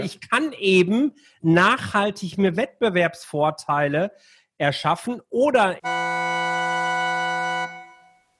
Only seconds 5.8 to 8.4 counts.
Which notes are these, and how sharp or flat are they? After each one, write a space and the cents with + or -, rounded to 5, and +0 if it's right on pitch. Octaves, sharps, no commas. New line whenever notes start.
F3 -40 F#5 +0 B5 +0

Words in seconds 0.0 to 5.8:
ich kann eben nachhaltig mir Wettbewerbsvorteile erschaffen oder